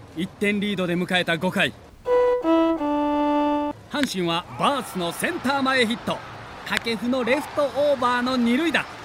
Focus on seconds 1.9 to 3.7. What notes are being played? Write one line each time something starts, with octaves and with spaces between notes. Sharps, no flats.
B4
E4
D4